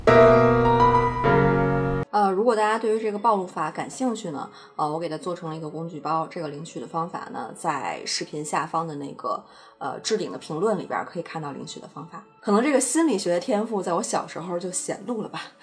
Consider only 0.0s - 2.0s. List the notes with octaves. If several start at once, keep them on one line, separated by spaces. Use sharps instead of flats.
B2 A#3 E5
A#5
B5
B5
C#3 F#3 A#3